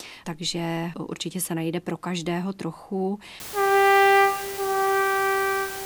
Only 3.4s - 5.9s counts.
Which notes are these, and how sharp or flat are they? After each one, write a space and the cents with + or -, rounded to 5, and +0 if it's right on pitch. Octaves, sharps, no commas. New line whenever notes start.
G4 +10
G4 -10